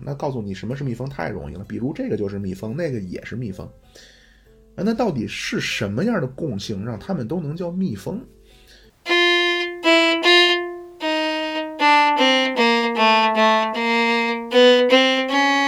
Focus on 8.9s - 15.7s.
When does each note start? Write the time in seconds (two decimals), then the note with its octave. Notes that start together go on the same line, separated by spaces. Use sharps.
9.06 F4
9.84 E4
10.23 F4
11.01 D#4
11.80 D4
12.18 C4
12.57 A#3
12.96 A3
13.35 A3
13.75 A#3
14.52 B3
14.90 C4
15.30 C#4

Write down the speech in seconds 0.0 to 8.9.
那告诉你什么是蜜蜂太容易了，比如这个就是蜜蜂，那个也是蜜蜂。那到底是什么样的共性让他们都能叫蜜蜂？